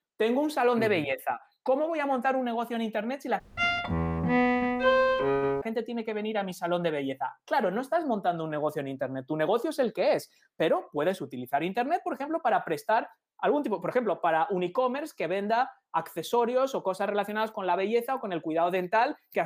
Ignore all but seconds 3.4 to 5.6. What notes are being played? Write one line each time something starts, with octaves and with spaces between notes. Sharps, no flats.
F5
E2
B3
C5
C#3